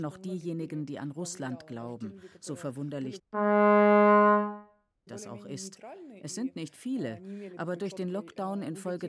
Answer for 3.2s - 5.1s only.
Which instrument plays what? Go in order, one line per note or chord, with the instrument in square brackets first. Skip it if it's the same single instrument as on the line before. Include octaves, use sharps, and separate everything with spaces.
[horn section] G#3